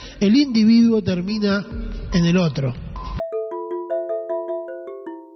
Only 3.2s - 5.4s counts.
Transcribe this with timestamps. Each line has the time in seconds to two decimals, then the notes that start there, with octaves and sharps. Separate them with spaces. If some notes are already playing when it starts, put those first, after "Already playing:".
Already playing: E5
3.32 A4
3.51 F4
3.71 F4
3.90 C5 E5
4.09 A4 E5
4.29 F4 E5
4.48 F4 E5
4.68 C5
4.87 G4
5.06 E4